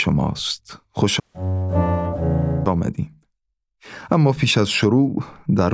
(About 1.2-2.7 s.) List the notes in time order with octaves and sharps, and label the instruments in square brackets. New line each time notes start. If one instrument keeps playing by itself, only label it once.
[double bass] F#2
F2 D4
E2 C#3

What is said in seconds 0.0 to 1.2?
شماست. خوش